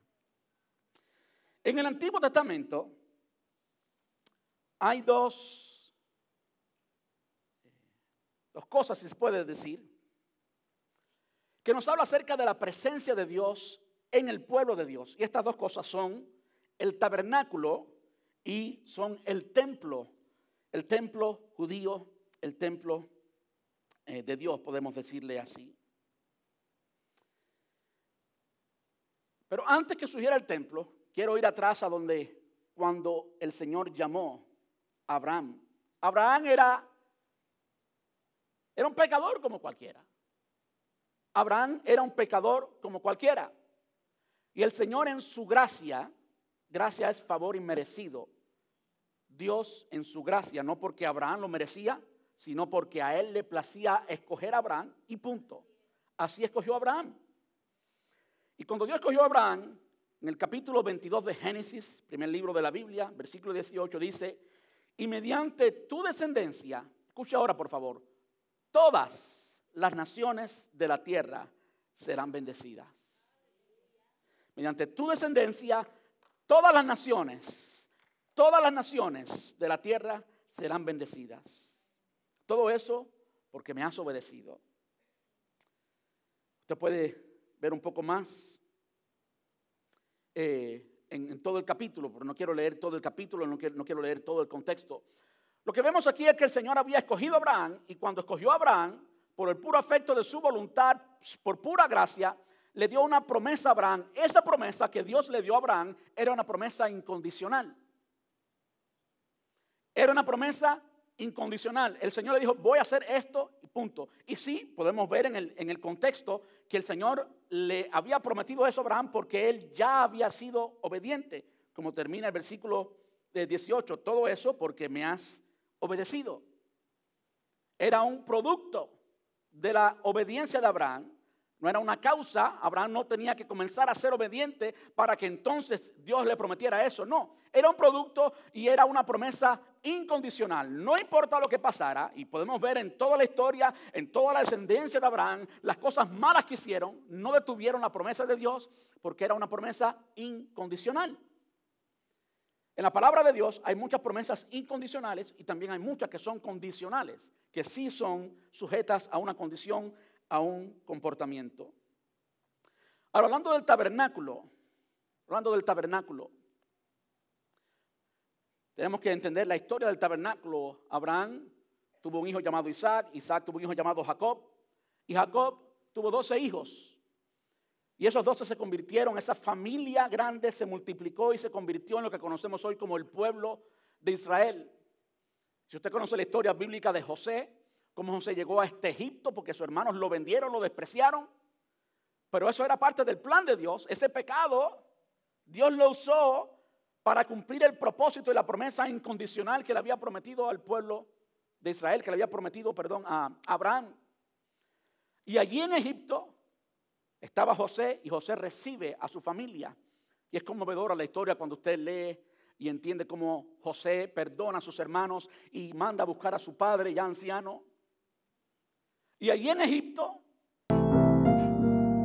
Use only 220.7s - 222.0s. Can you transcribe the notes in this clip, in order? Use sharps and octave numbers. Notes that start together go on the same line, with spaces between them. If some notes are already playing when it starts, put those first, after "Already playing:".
Already playing: C2 C3 E3 A3 E5
C2 C3 E3 A3
A#2 G3 A#3 F5
A#2 G3 A#3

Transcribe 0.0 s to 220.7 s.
En el Antiguo Testamento hay dos, dos cosas, si se puede decir, que nos habla acerca de la presencia de Dios en el pueblo de Dios. Y estas dos cosas son el tabernáculo y son el templo, el templo judío, el templo eh, de Dios, podemos decirle así. Pero antes que surgiera el templo, quiero ir atrás a donde cuando el Señor llamó Abraham. Abraham era, era un pecador como cualquiera. Abraham era un pecador como cualquiera. Y el Señor en su gracia, gracia es favor inmerecido. Dios en su gracia, no porque Abraham lo merecía, sino porque a él le placía escoger a Abraham y punto. Así escogió a Abraham. Y cuando Dios escogió a Abraham, en el capítulo 22 de Génesis, primer libro de la Biblia, versículo 18, dice, y mediante tu descendencia, escucha ahora por favor, todas las naciones de la tierra serán bendecidas. Mediante tu descendencia, todas las naciones, todas las naciones de la tierra serán bendecidas. Todo eso porque me has obedecido. Usted puede ver un poco más. Eh, en, todo el capítulo, pero no quiero leer todo el capítulo, no quiero, leer todo el contexto. Lo que vemos aquí es que el Señor había escogido a Abraham y cuando escogió a Abraham, por el puro afecto de su voluntad, por pura gracia, le dio una promesa a Abraham. Esa promesa que Dios le dio a Abraham era una promesa incondicional. Era una promesa incondicional. El Señor le dijo, voy a hacer esto y punto. Y sí, podemos ver en el, en el contexto que el Señor le había prometido eso a Abraham porque él ya había sido obediente, como termina el versículo 18, todo eso porque me has obedecido. Era un producto de la obediencia de Abraham no era una causa, Abraham no tenía que comenzar a ser obediente para que entonces Dios le prometiera eso, no. Era un producto y era una promesa incondicional. No importa lo que pasara, y podemos ver en toda la historia, en toda la descendencia de Abraham, las cosas malas que hicieron no detuvieron la promesa de Dios porque era una promesa incondicional. En la palabra de Dios hay muchas promesas incondicionales y también hay muchas que son condicionales, que sí son sujetas a una condición a un comportamiento. Ahora, hablando del tabernáculo, hablando del tabernáculo, tenemos que entender la historia del tabernáculo. Abraham tuvo un hijo llamado Isaac, Isaac tuvo un hijo llamado Jacob, y Jacob tuvo doce hijos. Y esos doce se convirtieron, esa familia grande se multiplicó y se convirtió en lo que conocemos hoy como el pueblo de Israel. Si usted conoce la historia bíblica de José, cómo José llegó a este Egipto porque sus hermanos lo vendieron, lo despreciaron. Pero eso era parte del plan de Dios. Ese pecado Dios lo usó para cumplir el propósito y la promesa incondicional que le había prometido al pueblo de Israel, que le había prometido, perdón, a Abraham. Y allí en Egipto estaba José y José recibe a su familia. Y es conmovedora la historia cuando usted lee y entiende cómo José perdona a sus hermanos y manda a buscar a su padre ya anciano. Y allí en Egipto